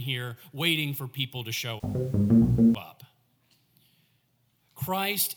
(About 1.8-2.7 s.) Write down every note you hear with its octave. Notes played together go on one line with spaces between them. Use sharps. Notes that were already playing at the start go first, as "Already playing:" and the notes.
G#1
C3
G#2
A#2
B1
A#2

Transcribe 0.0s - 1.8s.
here waiting for people to show